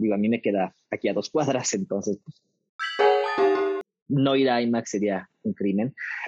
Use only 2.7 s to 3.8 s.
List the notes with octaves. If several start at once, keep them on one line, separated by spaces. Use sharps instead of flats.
E6 G6 G#6 B6 F#7
G#4 A#4 C#5 F#5 G#5
A5 D#6 A6
D#4 G4 F5
G4